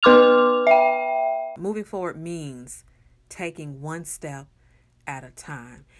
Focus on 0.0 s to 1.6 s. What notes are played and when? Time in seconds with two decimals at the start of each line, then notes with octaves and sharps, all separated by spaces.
0.03 B3 B4 C6 D6 F6 F7
0.67 E5 G5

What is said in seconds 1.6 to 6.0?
moving forward means taking one step at a time.